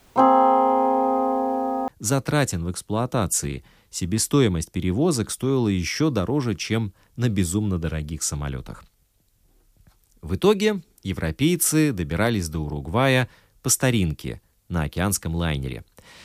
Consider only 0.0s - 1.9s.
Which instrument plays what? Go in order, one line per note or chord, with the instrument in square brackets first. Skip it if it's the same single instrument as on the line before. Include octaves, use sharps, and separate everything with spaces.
[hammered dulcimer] A#3 C4 G#4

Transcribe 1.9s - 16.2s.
затратен в эксплуатации. Себестоимость перевозок стоила еще дороже, чем на безумно дорогих самолетах. В итоге европейцы добирались до Уругвая по старинке на океанском лайнере–